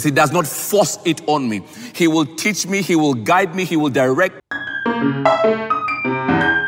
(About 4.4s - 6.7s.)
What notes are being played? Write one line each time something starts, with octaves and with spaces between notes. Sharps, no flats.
G#6
G6
A#3
C#3
E5
A3
D#6
D7
C3
E2
G6